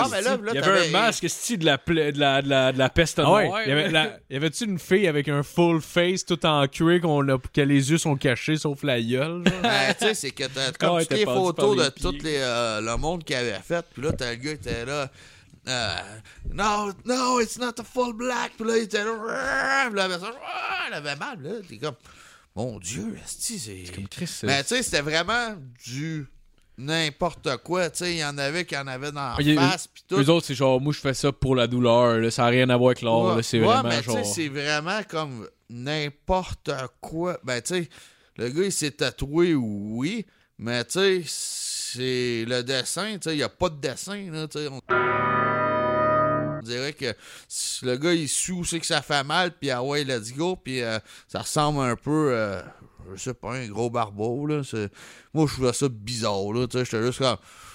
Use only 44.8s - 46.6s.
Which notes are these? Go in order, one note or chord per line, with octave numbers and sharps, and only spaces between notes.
D2 A2 G3 B3 F#4 D#5 E6 F6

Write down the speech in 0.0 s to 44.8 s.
Ah, mais là, là, il y avait un masque, style de la, pla- de la, de la, de la peste Ah ouais, noire. il y avait-tu une fille avec un full face tout en cuir qu'on a, que les yeux sont cachés sauf la gueule? Ben, tu sais, c'est que t'as comme Ah toutes t'es les photos de tout euh, le monde qu'il avait fait, puis là, t'as le gars qui était là. Euh, no, no, it's not a full black. Puis là, il était. Puis là, il avait mal. Là, t'es comme, mon Dieu, c'est. Comme Mais tu sais, c'était vraiment du n'importe quoi. Tu sais, il y en avait qui en avaient dans la face. Puis tout. Eux autres, c'est genre, moi, je fais ça pour la douleur. Là, ça n'a rien à voir avec. Ouais, là, C'est ouais, vraiment mais genre. c'est vraiment comme n'importe quoi. Ben, tu sais, le gars, il s'est tatoué, oui, mais tu sais, c'est le dessin, tu sais, il n'y a pas de dessin, là, tu sais, on